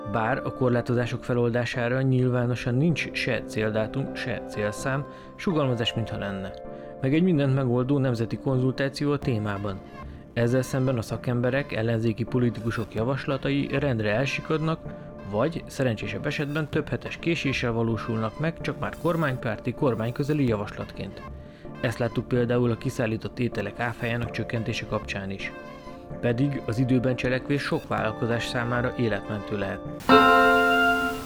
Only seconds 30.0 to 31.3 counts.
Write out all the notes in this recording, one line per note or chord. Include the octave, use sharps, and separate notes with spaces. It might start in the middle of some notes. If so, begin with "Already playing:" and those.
C4 A4 C5 F5 E6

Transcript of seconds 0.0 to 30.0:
Bár a korlátozások feloldására nyilvánosan nincs se céldátum, se célszám, sugalmazás mintha lenne. Meg egy mindent megoldó nemzeti konzultáció a témában. Ezzel szemben a szakemberek, ellenzéki politikusok javaslatai rendre elsikadnak, vagy szerencsésebb esetben több hetes késéssel valósulnak meg, csak már kormánypárti, kormányközeli javaslatként. Ezt láttuk például a kiszállított ételek áfájának csökkentése kapcsán is. Pedig az időben cselekvés sok vállalkozás számára életmentő lehet.